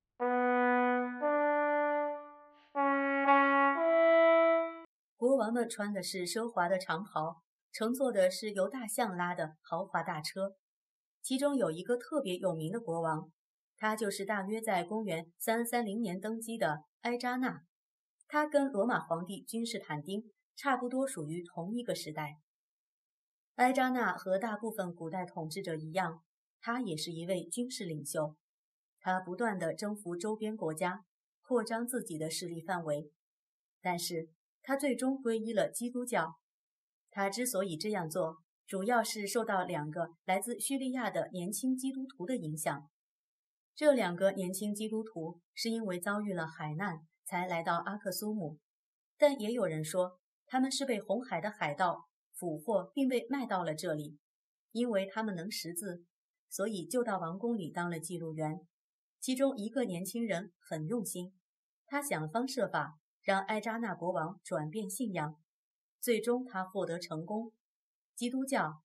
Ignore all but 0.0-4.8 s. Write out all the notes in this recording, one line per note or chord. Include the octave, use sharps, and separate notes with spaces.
B3
D4
C#4
C#4
E4